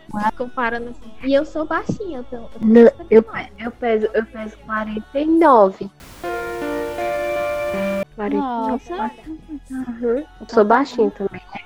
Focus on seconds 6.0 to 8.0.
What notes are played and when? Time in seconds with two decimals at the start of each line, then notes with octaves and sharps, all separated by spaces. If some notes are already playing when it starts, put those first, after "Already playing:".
6.24 F4 C5
6.29 A#4
6.62 D4
6.98 F4 D5
7.36 F4
7.74 G3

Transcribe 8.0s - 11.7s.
49. Nossa, Uhum. Eu sou baixinho também.